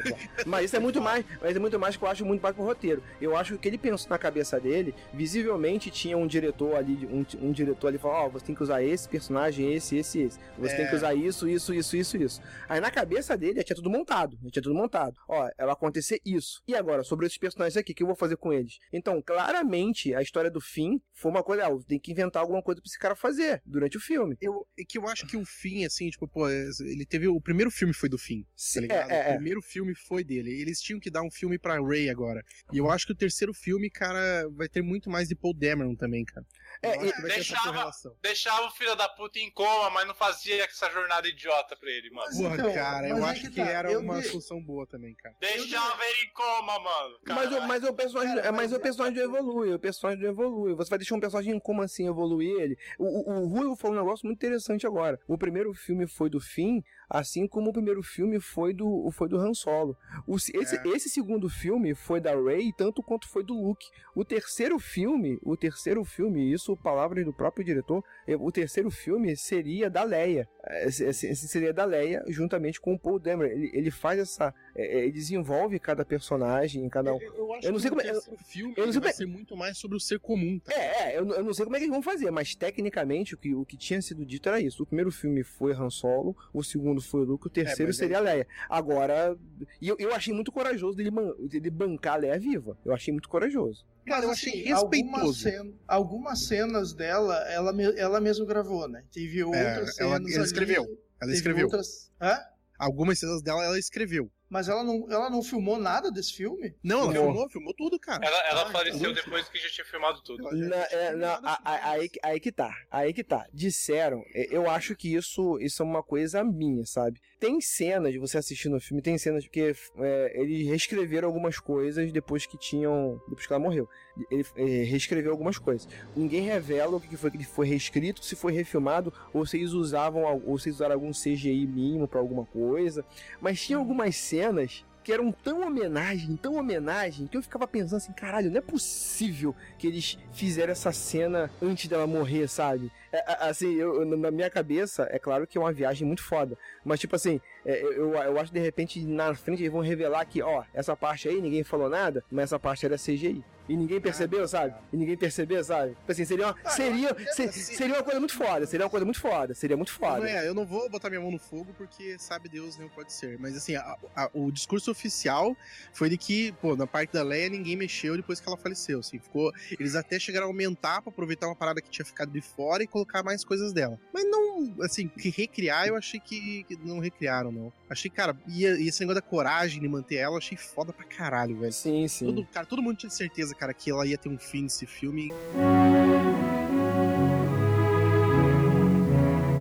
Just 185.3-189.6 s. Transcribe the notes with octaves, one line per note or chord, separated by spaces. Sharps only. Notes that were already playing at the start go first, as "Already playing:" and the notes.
Already playing: E3
G#2 F#3 C#4 F#4
F#2 F#3
E2 E3 B3 E4
G#2 F#3 C#4 F#4
F#2 C#3 E3
G#2 E3 E4 G#4
G#2 E3
E2 C#3 E3
F#2 E3
E2 C#3 E3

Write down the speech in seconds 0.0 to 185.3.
claro. mas isso é muito mais, mas é muito mais que eu acho muito mais pro roteiro. Eu acho que o que ele pensou na cabeça dele, visivelmente tinha um diretor ali, um, um diretor ali falou, ó, oh, você tem que usar esse personagem, esse, esse, esse. Você é. tem que é. usar isso, isso, isso, isso, isso. Aí na cabeça dele já tinha tudo montado, já tinha tudo montado. Ó, vai acontecer isso. E agora, sobre esses personagens aqui, o que eu vou fazer com eles? Então, claramente, a história do fim foi uma coisa, ah, tem que inventar alguma coisa pra esse cara fazer durante o filme. Eu, é que eu acho que o fim, assim, tipo, pô, ele teve. O primeiro filme foi do fim. Tá Sim, tá ligado? É, é, o primeiro filme foi dele. Eles tinham que dar um filme pra Ray agora. E eu acho que o terceiro filme, cara, vai ter muito mais de Paul Dameron também, cara. É, deixava, deixava o filho da puta em coma, mas não fazia essa jornada idiota pra ele, mano. Porra, então, cara, eu acho que, que tá, era uma vi... solução boa também, cara. Deixava ele em coma, mano. Mas, o, mas o personagem, cara, mas, mas o personagem não evolui, o personagem não evolui. Você vai deixar um personagem em coma assim evoluir ele. O, o, o Rui falou um negócio muito interessante agora. O primeiro filme foi do fim, assim como o primeiro filme foi do, foi do Han Solo. O, esse, é. esse segundo filme foi da Rey, tanto quanto foi do Luke. O terceiro filme, o terceiro filme, isso palavras do próprio diretor, é, o terceiro filme seria da Leia. É, seria da Leia juntamente com o Paul Dameron. Ele, ele faz essa É, é, desenvolve cada personagem, cada um. Eu, eu acho eu não sei como é. O filme eu não sei vai ser muito mais sobre o ser comum. Tá? É, é eu, eu, não sei como é que eles vão fazer, mas tecnicamente o que, o que tinha sido dito era isso. O primeiro filme foi Han Solo, o segundo foi Luke, o terceiro é, seria a Leia. Agora, e eu, eu achei muito corajoso dele, dele bancar a Leia viva. Eu achei muito corajoso. Cara, eu achei assim, respeitoso. Algumas, cena, algumas cenas dela, ela, ela mesmo gravou, né? Teve é, outras é, ela, cenas. Ela escreveu. Ela escreveu. Outras... Hã? Algumas cenas dela ela escreveu. Mas ela não, ela não filmou nada desse filme? Não, ela filmou, filmou tudo, cara. Ela, ela ah, apareceu depois que já tinha filmado tudo. Na, é, na, a, a, aí, aí que tá, aí que tá. Disseram, é, eu acho que isso, isso é uma coisa minha, sabe? Tem cenas de você assistindo o filme, tem cenas que é, eles reescreveram algumas coisas depois que tinham. Depois que ela morreu. Ele é, reescreveu algumas coisas. Ninguém revela o que foi que foi reescrito, se foi refilmado, ou se eles usavam, ou se usaram algum CGI mínimo para alguma coisa. Mas tinha algumas cenas que eram tão homenagem, tão homenagem, que eu ficava pensando assim, caralho, não é possível que eles fizeram essa cena antes dela morrer, sabe? É, assim, eu, na minha cabeça, é claro que é uma viagem muito foda, mas tipo assim, é, eu, eu acho que de repente na frente eles vão revelar que, ó, essa parte aí ninguém falou nada, mas essa parte era CGI. E ninguém percebeu, sabe? E ninguém percebeu, sabe? Tipo assim, seria uma, ah, seria, ser, seria uma coisa muito foda, seria uma coisa muito foda, seria muito foda. Não é, eu não vou botar minha mão no fogo porque sabe Deus não pode ser. Mas assim, a, a, o discurso oficial foi de que, pô, na parte da Leia ninguém mexeu depois que ela faleceu, assim, ficou... Eles até chegaram a aumentar pra aproveitar uma parada que tinha ficado de fora e colocar mais coisas dela. Mas não, assim, que recriar eu achei que, que não recriaram, não. Achei, cara, e, e esse negócio da coragem de manter ela, achei foda pra caralho, velho. Sim, sim. Todo, cara, todo mundo tinha certeza, cara, que ela ia ter um fim nesse filme